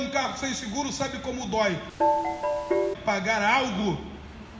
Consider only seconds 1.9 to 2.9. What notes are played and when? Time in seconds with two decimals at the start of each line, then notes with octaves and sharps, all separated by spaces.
2.00 E4 D5 A5
2.25 F#5
2.43 D5 B5
2.71 F4 G4 D5